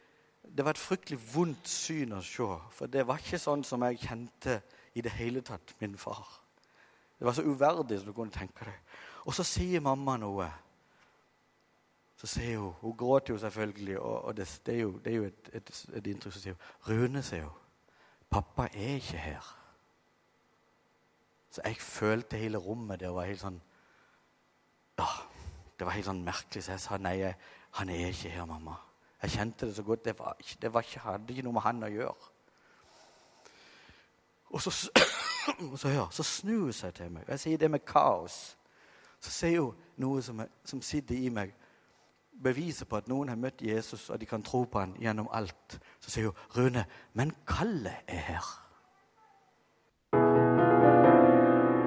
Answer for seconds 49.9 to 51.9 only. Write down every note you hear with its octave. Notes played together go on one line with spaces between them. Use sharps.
B2 E4 G#4
B2
B2 F4
G#4
B2 D4 F4
F4
B2 C4 E4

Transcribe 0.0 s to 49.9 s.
det var et fryktelig vondt syn å se. For det var ikke sånn som jeg kjente i det hele tatt min far. Det var så uverdig som du kunne tenke deg. Og så sier mamma noe. Så sier hun Hun gråter jo selvfølgelig, og, og det, det, er jo, det, er jo, et, et, et inntrykk. som sier Rune, sier hun, pappa er ikke her. Så jeg følte hele rommet der var helt sånn ja, Det var helt sånn merkelig. Så jeg sa nei, jeg, han er ikke her, mamma. Jeg kjente det så godt. Det, var, det var ikke, hadde ikke noe med han å gjøre. Og så så ja, så snur hun seg til meg. Jeg sier det med kaos. Så sier hun noe som, som sitter i meg. Beviser på at noen har møtt Jesus, og de kan tro på han gjennom alt. Så sier hun, 'Rune, men Kalle er her.'